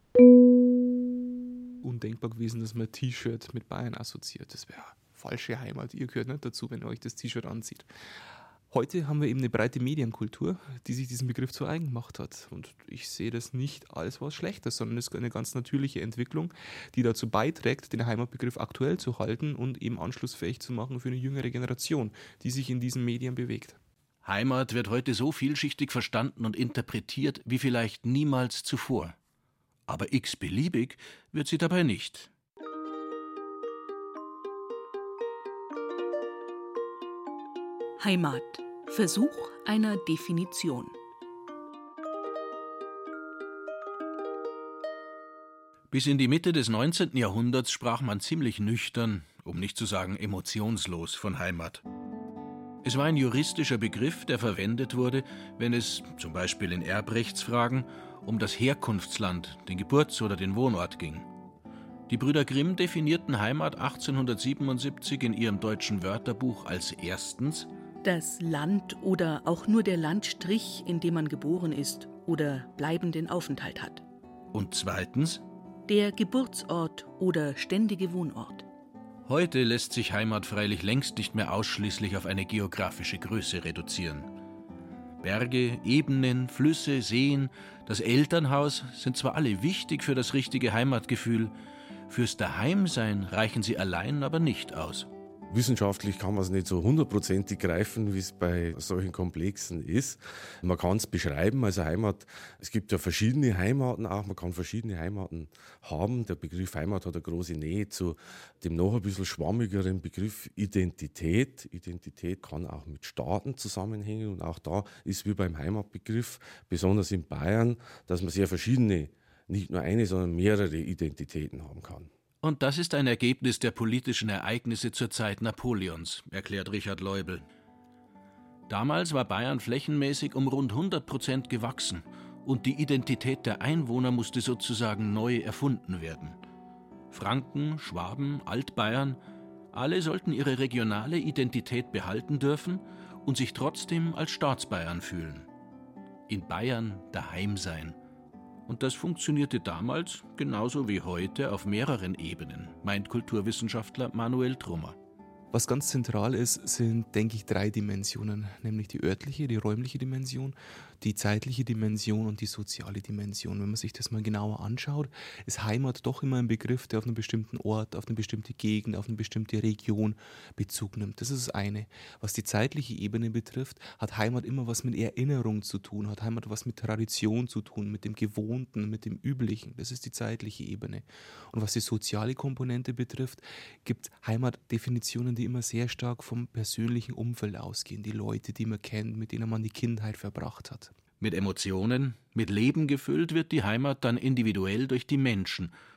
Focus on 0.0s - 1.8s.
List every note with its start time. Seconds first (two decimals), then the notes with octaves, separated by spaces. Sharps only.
0.15 B3 B4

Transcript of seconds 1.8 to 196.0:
undenkbar gewesen, dass man ein T-Shirt mit Bayern assoziiert. Das wäre falsche Heimat. Ihr gehört nicht dazu, wenn ihr euch das T-Shirt anzieht. Heute haben wir eben eine breite Medienkultur, die sich diesen Begriff zu eigen gemacht hat. Und ich sehe das nicht als was Schlechtes, sondern es ist eine ganz natürliche Entwicklung, die dazu beiträgt, den Heimatbegriff aktuell zu halten und eben anschlussfähig zu machen für eine jüngere Generation, die sich in diesen Medien bewegt. Heimat wird heute so vielschichtig verstanden und interpretiert wie vielleicht niemals zuvor. Aber x-beliebig wird sie dabei nicht. Heimat. Versuch einer Definition. Bis in die Mitte des 19. Jahrhunderts sprach man ziemlich nüchtern, um nicht zu sagen emotionslos von Heimat. Es war ein juristischer Begriff, der verwendet wurde, wenn es, zum Beispiel in Erbrechtsfragen, um das Herkunftsland, den Geburts- oder den Wohnort ging. Die Brüder Grimm definierten Heimat 1877 in ihrem deutschen Wörterbuch als erstens das Land oder auch nur der Landstrich, in dem man geboren ist oder bleibenden Aufenthalt hat. Und zweitens der Geburtsort oder ständige Wohnort. Heute lässt sich Heimat freilich längst nicht mehr ausschließlich auf eine geografische Größe reduzieren. Berge, Ebenen, Flüsse, Seen, das Elternhaus sind zwar alle wichtig für das richtige Heimatgefühl, fürs Daheimsein reichen sie allein aber nicht aus. Wissenschaftlich kann man es nicht so hundertprozentig greifen, wie es bei solchen Komplexen ist. Man kann es beschreiben, also Heimat, es gibt ja verschiedene Heimaten auch, man kann verschiedene Heimaten haben. Der Begriff Heimat hat eine große Nähe zu dem noch ein bisschen schwammigeren Begriff Identität. Identität kann auch mit Staaten zusammenhängen und auch da ist wie beim Heimatbegriff, besonders in Bayern, dass man sehr verschiedene, nicht nur eine, sondern mehrere Identitäten haben kann. Und das ist ein Ergebnis der politischen Ereignisse zur Zeit Napoleons, erklärt Richard Leubel. Damals war Bayern flächenmäßig um rund 100 Prozent gewachsen und die Identität der Einwohner musste sozusagen neu erfunden werden. Franken, Schwaben, Altbayern, alle sollten ihre regionale Identität behalten dürfen und sich trotzdem als Staatsbayern fühlen. In Bayern daheim sein– und das funktionierte damals genauso wie heute auf mehreren Ebenen, meint Kulturwissenschaftler Manuel Trummer. Was ganz zentral ist, sind, denke ich, drei Dimensionen, nämlich die örtliche, die räumliche Dimension, die zeitliche Dimension und die soziale Dimension. Wenn man sich das mal genauer anschaut, ist Heimat doch immer ein Begriff, der auf einen bestimmten Ort, auf eine bestimmte Gegend, auf eine bestimmte Region Bezug nimmt. Das ist das eine. Was die zeitliche Ebene betrifft, hat Heimat immer was mit Erinnerung zu tun, hat Heimat was mit Tradition zu tun, mit dem Gewohnten, mit dem Üblichen. Das ist die zeitliche Ebene. Und was die soziale Komponente betrifft, gibt Heimat Definitionen, die immer sehr stark vom persönlichen Umfeld ausgehen, die Leute, die man kennt, mit denen man die Kindheit verbracht hat. Mit Emotionen, mit Leben gefüllt wird die Heimat dann individuell durch die Menschen,